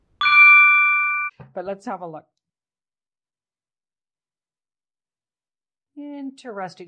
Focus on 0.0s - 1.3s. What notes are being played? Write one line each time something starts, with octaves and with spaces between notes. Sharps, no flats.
D6 F#6 D7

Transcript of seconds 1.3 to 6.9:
But let's have a look. Interesting.